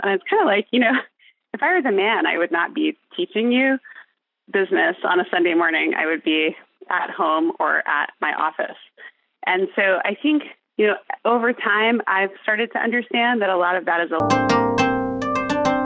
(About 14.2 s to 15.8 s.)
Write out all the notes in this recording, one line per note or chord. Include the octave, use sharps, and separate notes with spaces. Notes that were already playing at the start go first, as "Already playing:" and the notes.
Already playing: A2 G3 A#3 D4
C4 C5
A#3 A#4
C4 C5
D5
C5
D4 D5
C4 C5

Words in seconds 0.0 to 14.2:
And it's kind of like, you know, if I were the man, I would not be teaching you business on a Sunday morning. I would be at home or at my office. And so I think, you know, over time, I've started to understand that a lot of that is a